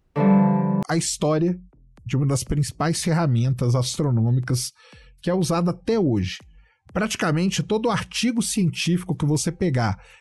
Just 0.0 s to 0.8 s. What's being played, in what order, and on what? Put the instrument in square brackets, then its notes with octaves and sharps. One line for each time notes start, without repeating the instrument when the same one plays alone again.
[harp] D3 E3 F3 G3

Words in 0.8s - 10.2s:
a história de uma das principais ferramentas astronômicas que é usada até hoje. Praticamente todo artigo científico que você pegar